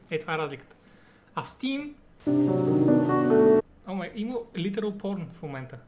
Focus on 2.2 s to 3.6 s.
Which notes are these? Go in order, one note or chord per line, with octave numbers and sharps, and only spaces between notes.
C3 D4
F#3
D#3
B3 D4
F#4
A3